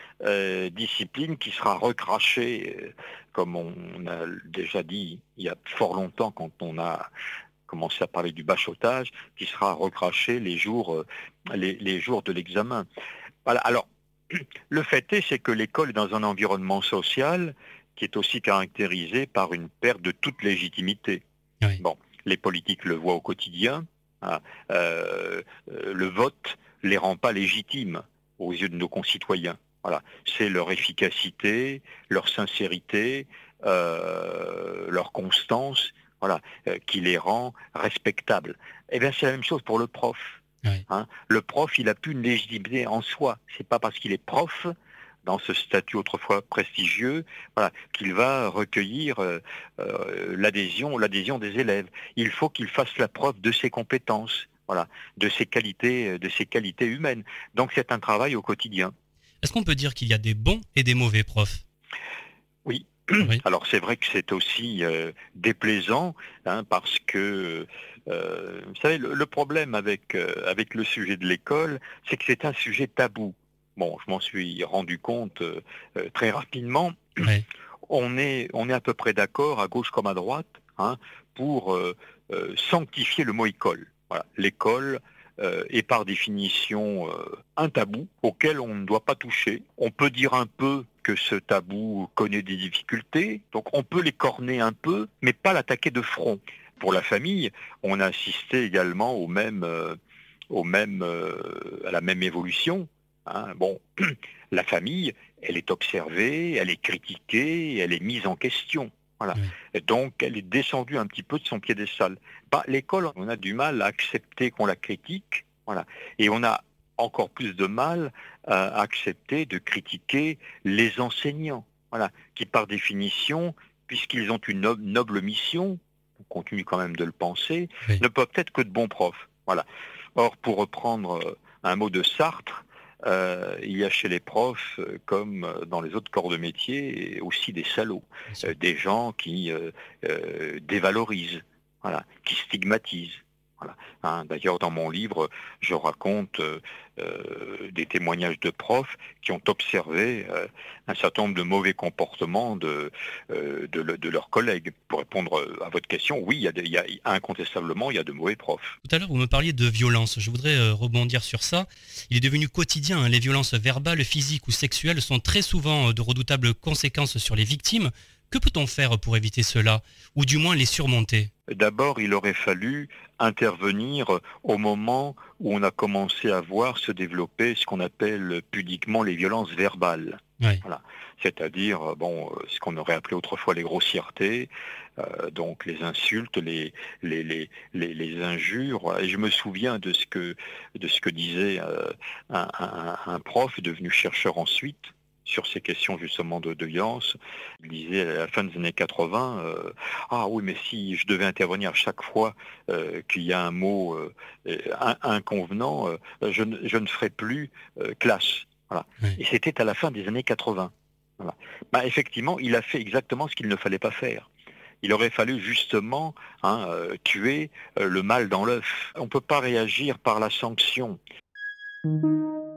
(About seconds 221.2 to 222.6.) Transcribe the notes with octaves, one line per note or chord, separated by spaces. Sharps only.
G#6
D#3
D#4